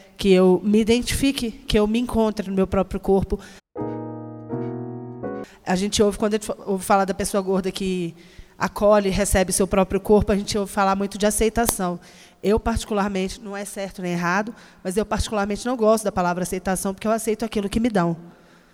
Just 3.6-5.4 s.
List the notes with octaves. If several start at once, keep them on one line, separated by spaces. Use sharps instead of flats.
A#2 A#3 D#4 G#4 B4
B2 A#3 E4 A#4
G#3 C#4 F#4 B4